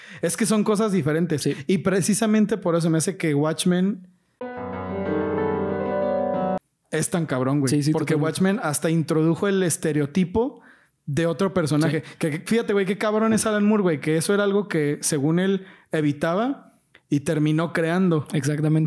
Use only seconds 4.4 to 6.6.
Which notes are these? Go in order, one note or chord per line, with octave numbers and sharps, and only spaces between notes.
B3 B4
F#2
F#2
G3
D#3 A4
F#2 A4
G#4
B3 A4
G3
B3 A#4
C5
B3
D5
B3 C#5
B3
F#3